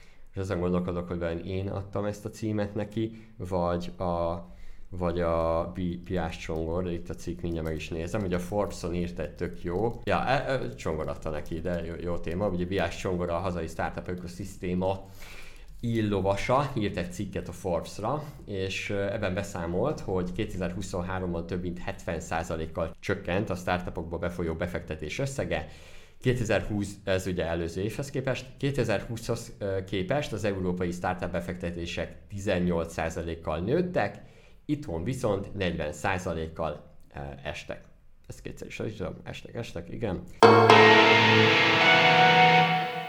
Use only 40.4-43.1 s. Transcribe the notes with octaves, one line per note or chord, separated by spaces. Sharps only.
A2 A#3 F#4
E3 A3 A#3
F#5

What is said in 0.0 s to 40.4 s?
És azon gondolkodok, hogy én adtam ezt a címet neki, vagy a, vagy a Piás Csongor, de itt a cikk mindjárt meg is nézem, hogy a Forbes-on írt egy tök jó, ja, e, e, Csongor adta neki, de jó, jó téma, ugye Piás Csongor a hazai startup ökoszisztéma illovasa írt egy cikket a Forbes-ra, és ebben beszámolt, hogy 2023-ban több mint 70%-kal csökkent a startupokba befolyó befektetés összege, 2020, ez ugye előző évhez képest, 2020-hoz képest az európai startup befektetések 18%-kal nőttek, itthon viszont 40%-kal estek. Ezt kétszer is tudom, estek, estek, igen.